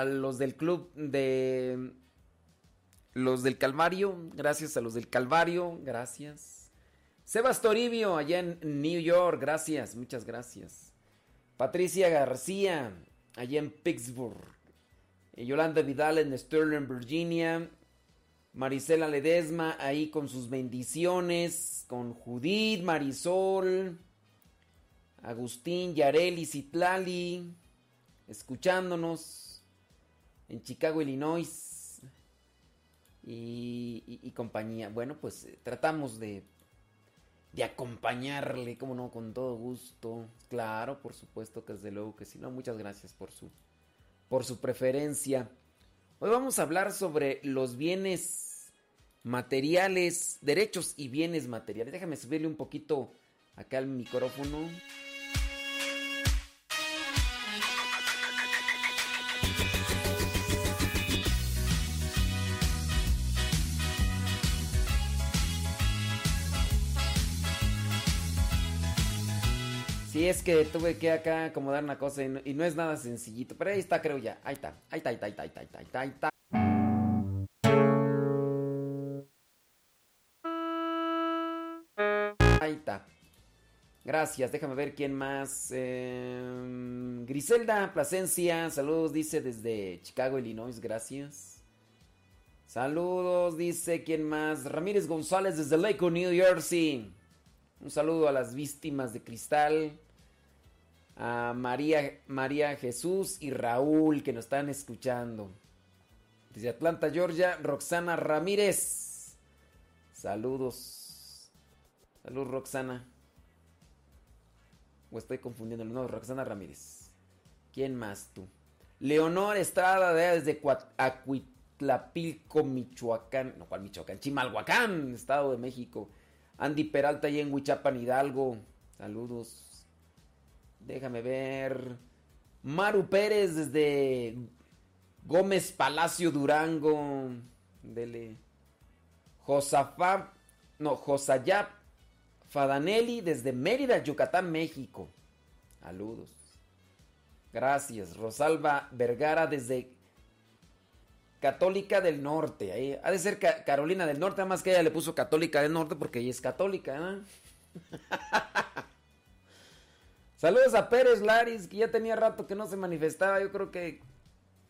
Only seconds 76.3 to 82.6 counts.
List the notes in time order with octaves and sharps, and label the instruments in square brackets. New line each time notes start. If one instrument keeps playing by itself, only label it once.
[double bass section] G2 [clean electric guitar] B2 A3 F#5
[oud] C#3 A3
[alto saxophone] E4
G#3
[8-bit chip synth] A#1 [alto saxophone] G#4